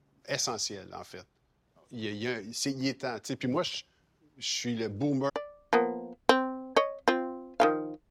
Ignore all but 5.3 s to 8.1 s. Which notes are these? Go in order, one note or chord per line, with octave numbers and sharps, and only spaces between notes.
D5
F3 A#3 B3
C4
C#5 D#5
C4 F4
D#3 F3 F5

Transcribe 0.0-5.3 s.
essentiel, en fait. Il, y a, c'est, il est temps. Puis moi, je, suis le boomer.